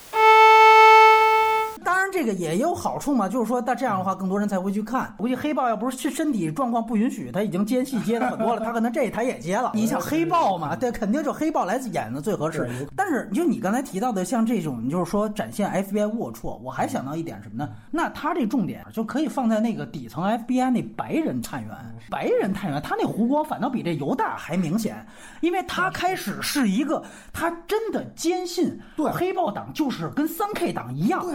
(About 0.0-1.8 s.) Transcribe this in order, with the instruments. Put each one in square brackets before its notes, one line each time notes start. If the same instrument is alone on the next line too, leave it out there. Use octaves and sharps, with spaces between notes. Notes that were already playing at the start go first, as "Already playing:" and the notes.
[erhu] A4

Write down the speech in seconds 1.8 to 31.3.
当然，这个也有好处嘛，就是说，那这样的话，更多人才会去看。估计黑豹要不是身体状况不允许，他已经接戏接的很多了， 他可能这一台也接了。你想黑豹嘛，对，肯定就黑豹来演的最合适。但是，就你刚才提到的，像这种，就是说展现 FBI 龌龊，我还想到一点什么呢？那他这重点就可以放在那个底层 FBI 那白人探员，白人探员他那弧光反倒比这犹大还明显，因为他开始是一个，他真的坚信对黑豹党就是跟三 K 党一样。